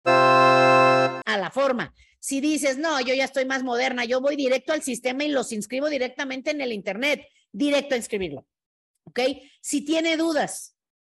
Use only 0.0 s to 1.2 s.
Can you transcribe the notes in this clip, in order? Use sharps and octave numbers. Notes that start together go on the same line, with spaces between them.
C3 F4 C5 E6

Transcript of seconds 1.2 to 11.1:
a la forma. Si dices, no, yo ya estoy más moderna, yo voy directo al sistema y los inscribo directamente en el Internet, directo a inscribirlo. ¿Ok? Si tiene dudas,